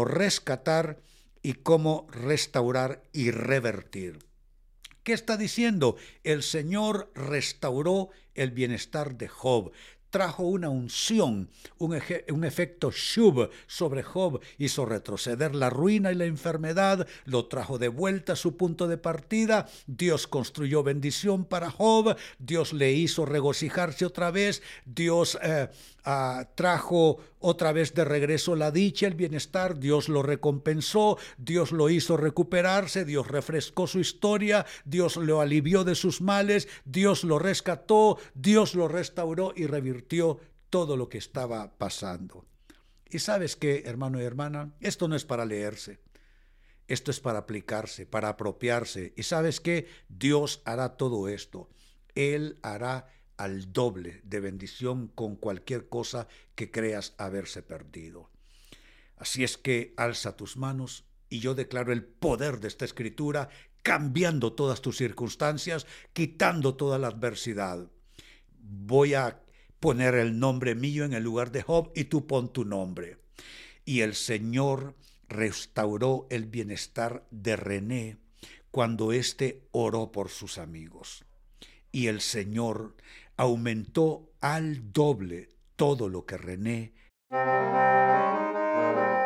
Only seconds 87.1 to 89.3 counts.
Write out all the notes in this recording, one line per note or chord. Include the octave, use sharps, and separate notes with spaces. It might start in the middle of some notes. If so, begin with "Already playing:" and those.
C3 C4
C4
G3
A#3
C3 C4
G3
C4
G#3 C#4
G#3 D#4
G#3 D#4
A#2
G3 C4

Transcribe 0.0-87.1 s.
rescatar y como restaurar y revertir. ¿Qué está diciendo? El Señor restauró el bienestar de Job, trajo una unción, un, un, efecto shub sobre Job, hizo retroceder la ruina y la enfermedad, lo trajo de vuelta a su punto de partida, Dios construyó bendición para Job, Dios le hizo regocijarse otra vez, Dios eh, ah, trajo otra vez de regreso la dicha, el bienestar, Dios lo recompensó, Dios lo hizo recuperarse, Dios refrescó su historia, Dios lo alivió de sus males, Dios lo rescató, Dios lo restauró y revirtió todo lo que estaba pasando. Y sabes qué, hermano y hermana, esto no es para leerse. Esto es para aplicarse, para apropiarse. Y sabes qué, Dios hará todo esto. Él hará al doble de bendición con cualquier cosa que creas haberse perdido. Así es que alza tus manos y yo declaro el poder de esta escritura, cambiando todas tus circunstancias, quitando toda la adversidad. Voy a poner el nombre mío en el lugar de Job y tú pon tu nombre. Y el Señor restauró el bienestar de René cuando éste oró por sus amigos. Y el Señor aumentó al doble todo lo que René